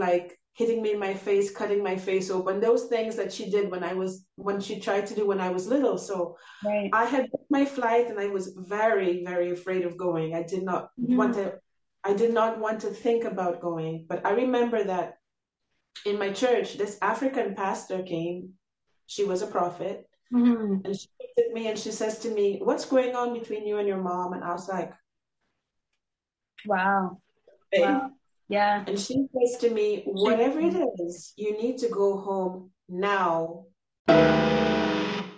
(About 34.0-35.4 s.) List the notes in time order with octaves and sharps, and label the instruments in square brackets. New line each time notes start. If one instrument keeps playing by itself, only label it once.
[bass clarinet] D2 [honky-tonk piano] D#3 B4 [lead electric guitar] F#3 G#3 [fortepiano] E5